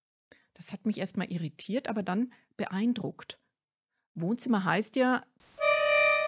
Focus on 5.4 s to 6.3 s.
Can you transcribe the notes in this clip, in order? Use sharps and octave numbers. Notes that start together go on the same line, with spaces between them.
D5 D#5